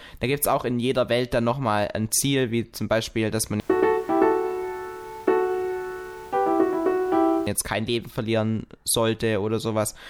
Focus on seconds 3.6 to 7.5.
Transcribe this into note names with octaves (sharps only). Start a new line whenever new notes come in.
F#4 A4
F#4 A4
E4 G4
F#4 A4
F#4 A4
G4 B4
E4 G4
F#4
E4
F#4
E4 G4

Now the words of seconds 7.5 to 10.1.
jetzt kein Leben verlieren sollte oder sowas.